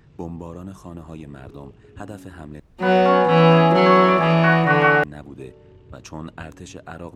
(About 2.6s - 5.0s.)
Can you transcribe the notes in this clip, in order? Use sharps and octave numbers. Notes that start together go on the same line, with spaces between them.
F#3 B3
C#4
E3 E4
G#4
F#3 A4
C#5
E5
D5
E3 G#4
F#4
D3 F#4
F#4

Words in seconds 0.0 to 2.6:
بمباران خانه های مردم هدف حمله